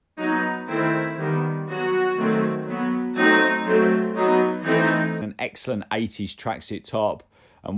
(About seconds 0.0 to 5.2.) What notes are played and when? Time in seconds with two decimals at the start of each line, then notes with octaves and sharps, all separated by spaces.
0.18 F#3 B3 D#4
0.68 D#3 A3 C4 E4
1.18 D#3 G3 B3
1.67 F#3 B3 F#4
2.17 D#3 F#3 A3 C4
2.67 F#3 B3
3.16 F#3 A3 C4 D#4
3.66 F#3 A3 C4
4.15 F#3 B3 D#4
4.64 E3 A3 C4 D#4